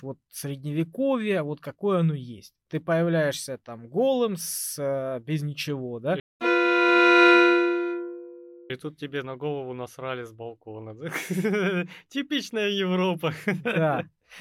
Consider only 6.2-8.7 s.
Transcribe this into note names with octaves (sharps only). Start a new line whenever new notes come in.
F4 B4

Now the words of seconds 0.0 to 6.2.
Вот средневековье, вот какое оно есть. Ты появляешься там голым, с, э, без ничего, да?